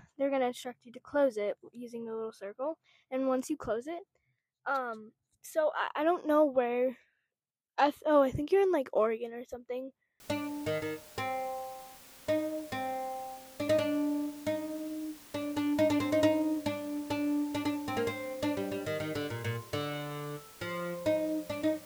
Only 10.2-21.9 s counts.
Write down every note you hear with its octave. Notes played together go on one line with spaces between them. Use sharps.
D4
D#3
D#3
C4
D#4
C4
D4
D#4
D4
D#4
D4
D4
D#4
D4
C4
D#4
D#4
D4
D4
D4
D4
C4
A#3
C4
D4
G3
G3
D#3
D#3
D3
A#2
A#2
D3
F3
D#4
D4
D#4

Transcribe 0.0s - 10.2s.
they're gonna instruct you to close it using the little circle. And once you close it, um, so I, I don't know where. I th- oh I think you're in like Oregon or something